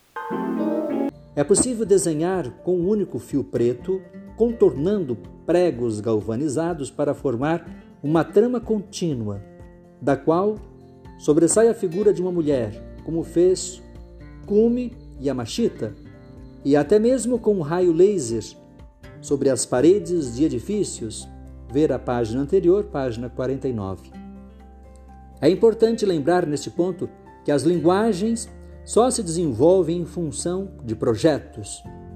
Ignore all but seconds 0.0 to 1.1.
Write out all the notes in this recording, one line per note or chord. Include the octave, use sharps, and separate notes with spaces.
A#4 A5 C6 D#6 F#6 G6
F#3 A3 C4 E4 F#4 G4
D#4 G#4 A#4 D5 D#5
E5
A#3 C#4 E4 F4 G4 G#4